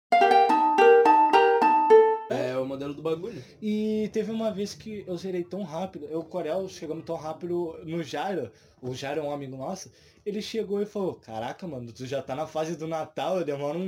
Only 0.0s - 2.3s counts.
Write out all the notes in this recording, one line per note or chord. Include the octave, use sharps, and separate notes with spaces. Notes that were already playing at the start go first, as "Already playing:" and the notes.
F5
G4 A#4
G5
D#4 A5
G4 A#4
D#4 A5
G4 A#4 A#5
D#4 A5
A4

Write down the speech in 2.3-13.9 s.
É? É, o modelo do bagulho. E teve uma vez que eu zerei tão rápido, eu e o Corel chegamos tão rápido no Jairo, o Jairo é um amigo nosso, ele chegou e falou, caraca, mano, tu já tá na fase do Natal, demora um